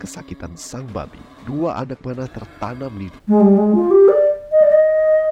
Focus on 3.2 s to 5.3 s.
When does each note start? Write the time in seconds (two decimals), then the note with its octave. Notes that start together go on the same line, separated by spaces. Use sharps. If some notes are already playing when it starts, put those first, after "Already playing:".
3.28 G#3
3.41 G3
3.57 G#3
3.75 F4
3.91 G4
4.09 D5
4.52 D#5
4.62 D5
4.72 D#5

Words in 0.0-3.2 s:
kesakitan sang babi. Dua anak panah tertanam di